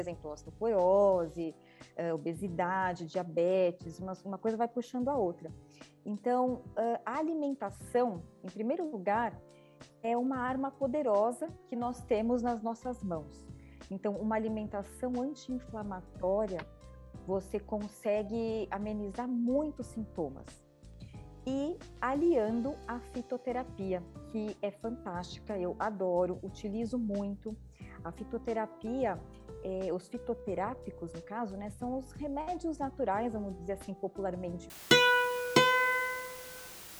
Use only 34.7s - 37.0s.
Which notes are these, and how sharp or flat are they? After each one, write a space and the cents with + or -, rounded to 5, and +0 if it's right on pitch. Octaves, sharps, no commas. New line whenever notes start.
B4 -5
B4 +45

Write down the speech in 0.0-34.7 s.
exemplo, osteoporose, eh, obesidade, diabetes, uma, uma coisa vai puxando a outra. Então, a alimentação, em primeiro lugar, é uma arma poderosa que nós temos nas nossas mãos. Então, uma alimentação anti-inflamatória, você consegue amenizar muitos sintomas e aliando a fitoterapia, que é fantástica, eu adoro, utilizo muito. A fitoterapia, é, os fitoterápicos, no caso, né, são os remédios naturais, vamos dizer assim, popularmente